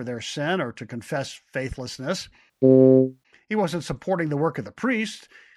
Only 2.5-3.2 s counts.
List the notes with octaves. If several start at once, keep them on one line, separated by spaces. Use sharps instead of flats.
C3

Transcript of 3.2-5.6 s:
He wasn't supporting the work of the priest.